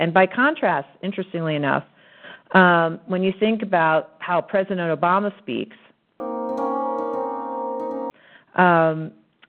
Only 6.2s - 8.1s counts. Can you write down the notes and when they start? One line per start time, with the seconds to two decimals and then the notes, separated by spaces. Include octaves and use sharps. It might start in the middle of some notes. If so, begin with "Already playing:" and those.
Already playing: A#3 C4 D#4
6.49 C4
6.57 A#3 C#4
6.98 D#4
7.13 C4 D#4
7.80 D#4
7.91 C#4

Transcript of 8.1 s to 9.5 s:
um,